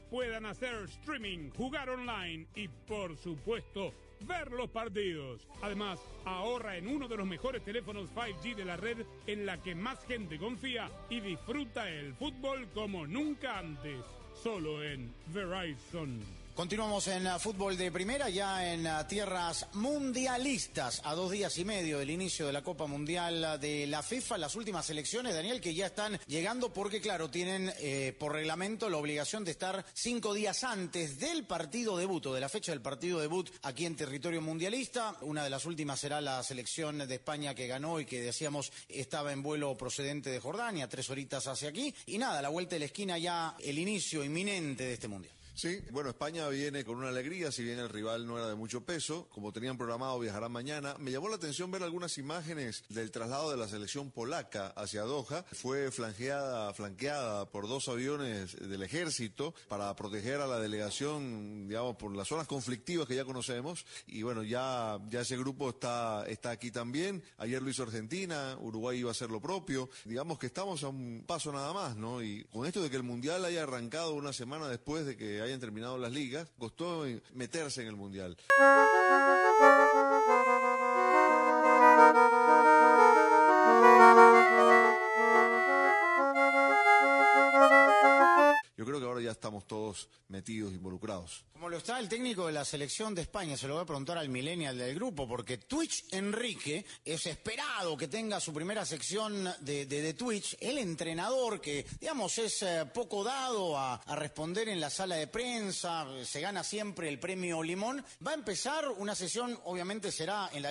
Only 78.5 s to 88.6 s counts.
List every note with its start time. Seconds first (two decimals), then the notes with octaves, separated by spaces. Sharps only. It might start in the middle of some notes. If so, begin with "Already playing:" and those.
Already playing: C#5
78.59 C#4
78.76 A4
78.93 F#4
79.10 C#4
79.27 F#4
79.44 A4
79.61 C#4 D5
79.78 A4
79.94 C#4
80.11 A4
80.28 B3 C5
80.45 B3
80.61 B3
80.78 B3
80.96 F#4
81.12 D#4
81.29 B3
81.46 D#4
81.63 B3 C5
81.79 D#4 B4
81.96 B3 A#4
82.13 B3 A#4
82.31 B3
82.47 D#4
82.64 D#4
82.81 B3
82.98 A4
83.15 D#4
83.31 D#4
83.48 F#4
83.66 A#3
83.82 F#4 B4
83.99 A#3 A#4
84.16 F#4 A#4
84.32 F#4 F5
84.45 A#3 E5
84.57 D#5
84.66 F#4 E5
84.83 A4
85.00 A4
85.17 A#3
85.34 F#4
85.51 F#4
85.67 C#4
85.84 G#4
86.02 F4
86.18 C#4
86.34 C#4 F5
86.52 C#4
86.69 G#4
86.85 G#4
87.02 C#4
87.20 G#4
87.35 C#4
87.52 C#4
87.61 D#5
87.69 C#4 E5
87.87 G#4 D#5
88.03 C#4 F5
88.20 F4 G#5
88.36 D4 A5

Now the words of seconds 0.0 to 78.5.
puedan hacer streaming, jugar online y, por supuesto, ver los partidos. Además, ahorra en uno de los mejores teléfonos 5G de la red en la que más gente confía y disfruta el fútbol como nunca antes. Solo en Verizon. Continuamos en uh, fútbol de primera, ya en uh, tierras mundialistas, a dos días y medio del inicio de la Copa Mundial uh, de la FIFA, las últimas elecciones, Daniel, que ya están llegando porque, claro, tienen eh, por reglamento la obligación de estar cinco días antes del partido debut o de la fecha del partido debut aquí en territorio mundialista. Una de las últimas será la selección de España que ganó y que decíamos estaba en vuelo procedente de Jordania, tres horitas hacia aquí. Y nada, la vuelta de la esquina ya el inicio inminente de este mundial. Sí, bueno, España viene con una alegría, si bien el rival no era de mucho peso, como tenían programado viajarán mañana. Me llamó la atención ver algunas imágenes del traslado de la selección polaca hacia Doha. Fue flanqueada, flanqueada por dos aviones del ejército para proteger a la delegación, digamos, por las zonas conflictivas que ya conocemos. Y bueno, ya, ya ese grupo está, está aquí también. Ayer lo hizo Argentina, Uruguay iba a hacer lo propio. Digamos que estamos a un paso nada más, ¿no? Y con esto de que el Mundial haya arrancado una semana después de que hayan terminado las ligas, costó meterse en el Mundial.